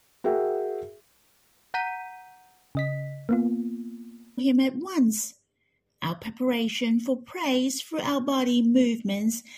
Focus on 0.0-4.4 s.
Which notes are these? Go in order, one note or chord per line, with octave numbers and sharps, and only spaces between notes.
F#4 G#4 A#4 E5 G5
F#5 A#5 G6 B6 D#7
C#3 D#5 B6
A#3 B3 F4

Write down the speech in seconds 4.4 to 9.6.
Him at once. Our preparation for praise through our body movements